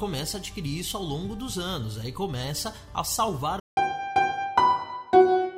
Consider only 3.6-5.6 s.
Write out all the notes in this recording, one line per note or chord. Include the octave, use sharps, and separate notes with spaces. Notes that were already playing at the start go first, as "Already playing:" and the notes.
G5
G5
B5
F#4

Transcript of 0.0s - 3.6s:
começa a adquirir isso ao longo dos anos. Aí começa a salvar